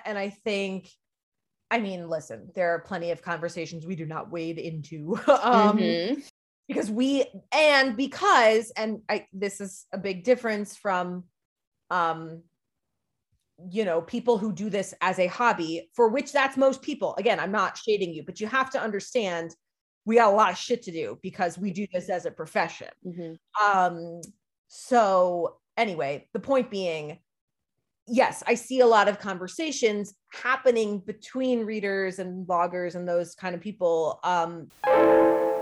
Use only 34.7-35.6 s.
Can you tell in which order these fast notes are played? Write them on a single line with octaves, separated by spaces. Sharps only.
G#5 C5 D5 A4 E4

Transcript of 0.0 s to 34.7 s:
And I think, I mean, listen, there are plenty of conversations we do not wade into. um, Mhm. Because we and because and I this is a big difference from um you know people who do this as a hobby for which that's most people again i'm not shading you but you have to understand we got a lot of shit to do because we do this as a profession Mhm. um so anyway the point being yes i see a lot of conversations happening between readers and bloggers and those kind of people um